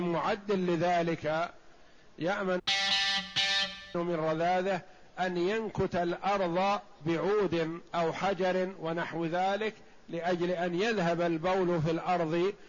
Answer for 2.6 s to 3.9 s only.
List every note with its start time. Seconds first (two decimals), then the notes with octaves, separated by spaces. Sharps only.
2.68 G3
2.91 G3
3.37 G3